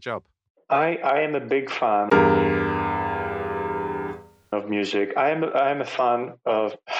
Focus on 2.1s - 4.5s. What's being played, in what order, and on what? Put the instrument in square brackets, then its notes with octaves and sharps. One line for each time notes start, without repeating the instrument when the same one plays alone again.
[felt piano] E2 G2 A#4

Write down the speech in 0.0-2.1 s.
job? I, I am a big fan